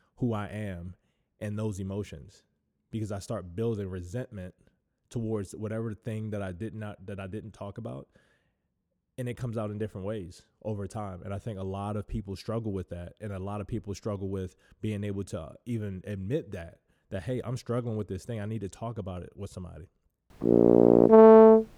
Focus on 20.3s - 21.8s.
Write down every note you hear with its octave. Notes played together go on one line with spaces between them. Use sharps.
A#1
A3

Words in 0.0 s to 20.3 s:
who i am and those emotions because i start building resentment towards whatever thing that i did not that i didn't talk about and it comes out in different ways over time. And i think a lot of people struggle with that. And a lot of people struggle with being able to even admit that that hey i'm struggling with this thing. I need to talk about it with somebody.